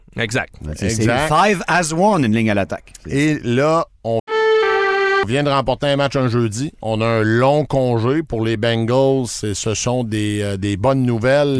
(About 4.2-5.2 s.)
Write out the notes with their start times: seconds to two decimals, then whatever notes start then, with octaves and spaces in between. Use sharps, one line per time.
4.30 A4
4.63 G4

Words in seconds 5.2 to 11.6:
vient de remporter un match un jeudi. On a un long congé pour les Bengals. Ce sont des, euh, des bonnes nouvelles